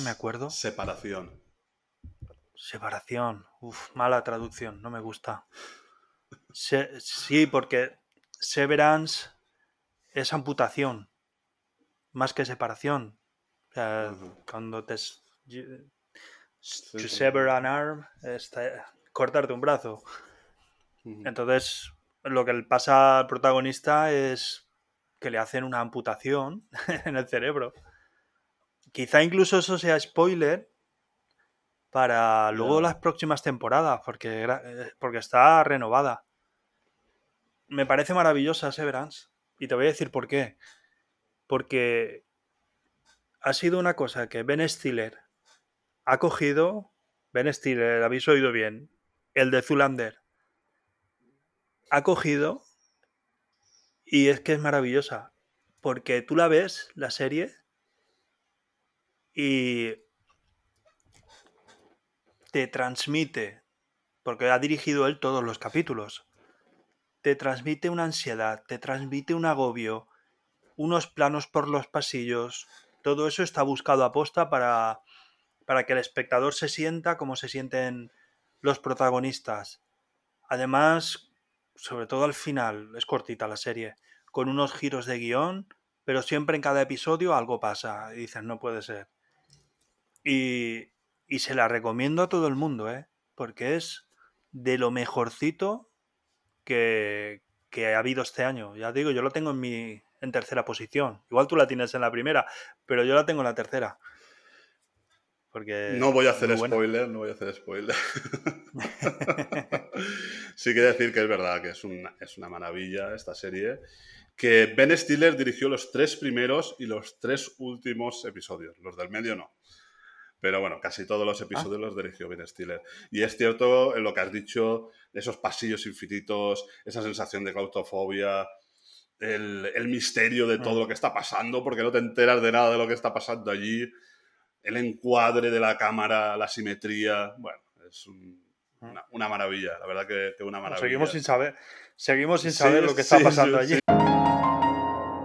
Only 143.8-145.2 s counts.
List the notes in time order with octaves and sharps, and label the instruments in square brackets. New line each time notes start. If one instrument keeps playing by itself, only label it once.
[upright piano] F2 D#3 G#3 F5
A#5
G#5
A#5
C6
A#5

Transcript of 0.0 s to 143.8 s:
me acuerdo. Separación. Separación. Uf, mala traducción, no me gusta. sí, porque severance es amputación, más que separación. O sea, cuando te... To sever an arm, es cortarte un brazo. Entonces, lo que le pasa al protagonista es que le hacen una amputación en el cerebro. Quizá incluso eso sea spoiler para luego las próximas temporadas, porque, eh, porque está renovada. Me parece maravillosa Severance. Y te voy a decir por qué. Porque ha sido una cosa que Ben Stiller ha cogido. Ben Stiller, habéis oído bien. El de Zulander ha cogido y es que es maravillosa. Porque tú la ves, la serie, y te transmite, porque ha dirigido él todos los capítulos, te transmite una ansiedad, te transmite un agobio, unos planos por los pasillos, todo eso está buscado a posta para, para que el espectador se sienta como se sienten los protagonistas. Además, sobre todo al final, es cortita la serie, con unos giros de guion, pero siempre en cada episodio algo pasa y dices, no puede ser. Y, y se la recomiendo a todo el mundo, ¿eh? porque es de lo mejorcito que, que ha habido este año. Ya digo, yo lo tengo en mi en tercera posición. Igual tú la tienes en la primera, pero yo la tengo en la tercera. Porque no voy a hacer spoiler, no voy a hacer spoiler. sí que decir que es verdad que es una, es una maravilla esta serie. Que Ben Stiller dirigió los tres primeros y los tres últimos episodios. Los del medio no. Pero bueno, casi todos los episodios ah. los dirigió Ben Stiller. Y es cierto en lo que has dicho, esos pasillos infinitos, esa sensación de claustrofobia, el, el misterio de todo mm. lo que está pasando, porque no te enteras de nada de lo que está pasando allí el encuadre de la cámara, la simetría, bueno, es una, maravilla, la verdad que, una maravilla. Seguimos sin saber, seguimos sin saber lo que está pasando allí.